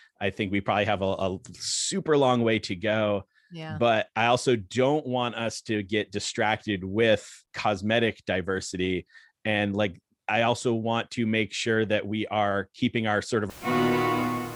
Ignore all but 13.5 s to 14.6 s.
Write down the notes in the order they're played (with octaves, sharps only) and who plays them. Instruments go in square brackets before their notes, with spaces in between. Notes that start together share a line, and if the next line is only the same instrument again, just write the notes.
[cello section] A#2 D#3 B3 F4 F#4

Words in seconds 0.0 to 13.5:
i think we probably have a, a super long way to go yeah. But I also don't want us to get distracted with cosmetic diversity. And like, I also want to make sure that we are keeping our sort of